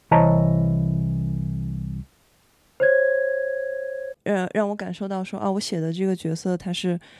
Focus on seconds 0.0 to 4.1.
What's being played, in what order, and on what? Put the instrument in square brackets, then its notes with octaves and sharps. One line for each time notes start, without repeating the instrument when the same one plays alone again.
[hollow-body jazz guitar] C2 E3 C#5 D#5 A5 A#5
[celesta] C5 C#5 G#6